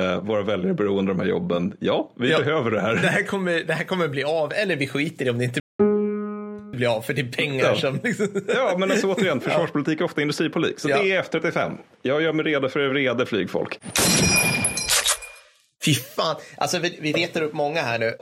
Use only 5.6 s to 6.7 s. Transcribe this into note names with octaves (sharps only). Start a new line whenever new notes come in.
G#3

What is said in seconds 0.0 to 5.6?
Eh, våra väljare är beroende av de här jobben. Ja, vi Ja. behöver det här. Det här, kommer, det här kommer bli av, eller vi skiter i om det inte